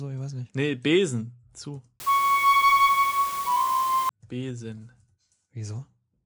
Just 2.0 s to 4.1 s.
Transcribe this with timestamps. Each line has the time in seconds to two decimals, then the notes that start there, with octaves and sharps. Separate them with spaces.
2.06 C#6
3.46 B5
3.56 C6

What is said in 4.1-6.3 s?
Besen. Wieso?